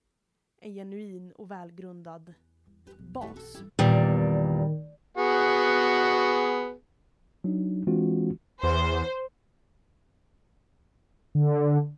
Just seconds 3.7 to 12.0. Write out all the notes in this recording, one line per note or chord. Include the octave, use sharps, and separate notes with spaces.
E2 A#2 D#3 G3
B3 F#4 G#4
F#3 D4 D#4
E3 G#3 C4 D4 F4 F#4
E2 C5
D3